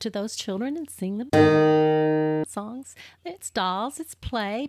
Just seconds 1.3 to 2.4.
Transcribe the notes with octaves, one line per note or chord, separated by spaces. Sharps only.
D#3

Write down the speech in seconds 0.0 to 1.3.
to those children and sing them